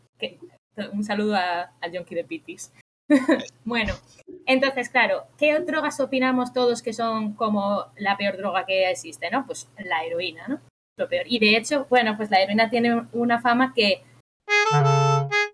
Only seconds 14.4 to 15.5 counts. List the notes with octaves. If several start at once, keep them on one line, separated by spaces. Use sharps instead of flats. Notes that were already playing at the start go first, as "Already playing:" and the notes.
G#4
A4
D3
C#3 A4
G#4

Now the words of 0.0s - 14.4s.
que- un saludo al Yonki de Pitis. bueno, entonces, claro, ¿qué drogas opinamos todos que son como la peor droga que existe, no? Pues la heroína, ¿no? Lo peor. Y de hecho, bueno, pues la heroína tiene una fama que